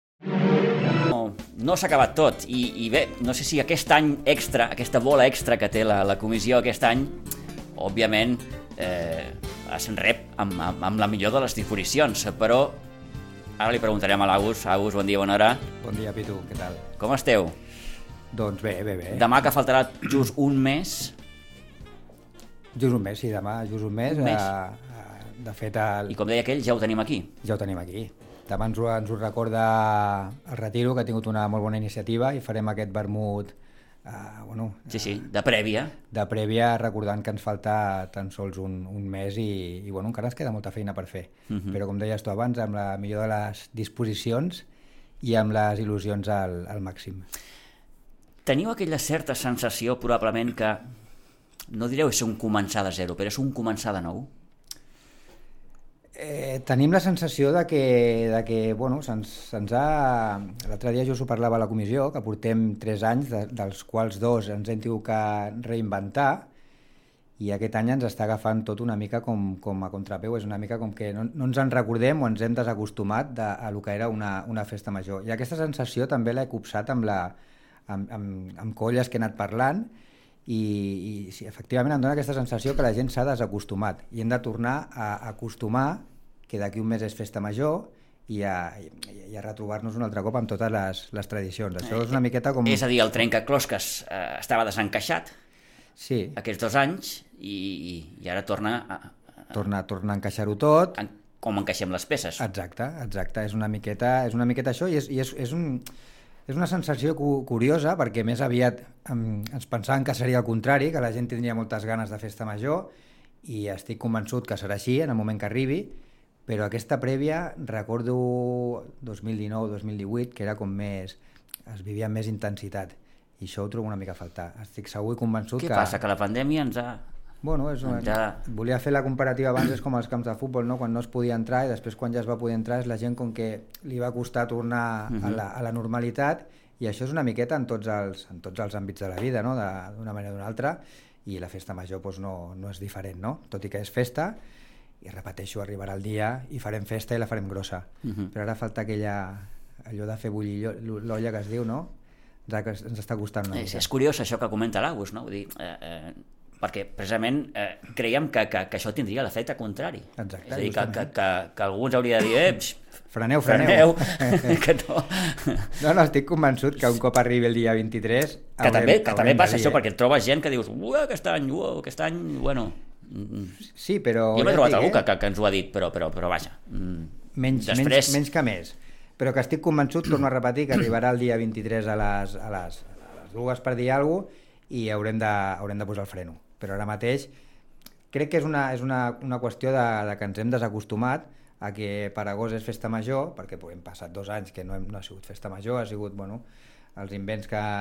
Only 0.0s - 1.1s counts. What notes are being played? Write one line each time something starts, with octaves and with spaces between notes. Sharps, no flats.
D3 D#3 F#3 G3 A#3
B2 D3 F3 E4 B4 E6